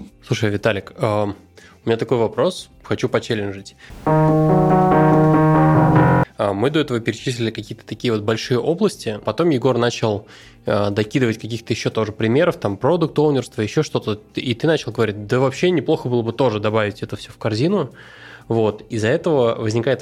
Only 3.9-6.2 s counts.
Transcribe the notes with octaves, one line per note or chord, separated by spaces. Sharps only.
D#3
D#3
F#3
F#3
D#3
D#3
D#3
D#2
F1
F1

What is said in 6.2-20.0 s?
А, мы до этого перечислили какие-то такие вот большие области, потом Егор начал а, докидывать каких-то еще тоже примеров, там, продукт оунерство еще что-то, и ты начал говорить, да вообще неплохо было бы тоже добавить это все в корзину. Вот, из-за этого возникает